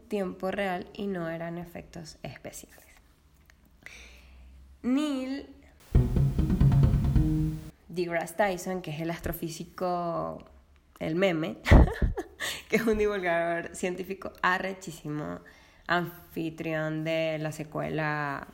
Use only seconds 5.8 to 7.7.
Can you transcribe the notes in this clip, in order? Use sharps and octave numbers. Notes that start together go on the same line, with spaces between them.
B2
C#3
D#3
F#3
C#3
C#3
G#2
G#2
C#3
D#3